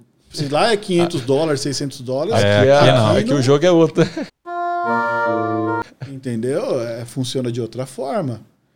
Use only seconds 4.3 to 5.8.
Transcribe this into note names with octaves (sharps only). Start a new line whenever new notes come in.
F4
A#2 A#4 D5
A2 F4
A#4